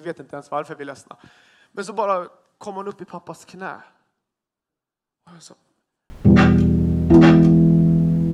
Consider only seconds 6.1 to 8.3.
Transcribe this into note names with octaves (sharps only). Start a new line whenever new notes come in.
E2 B2 G3
E3 G#3 B3 E4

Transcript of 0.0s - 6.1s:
vi vet inte ens varför vi är ledsna. Men så bara kom han upp i pappas knä. Och jag sa,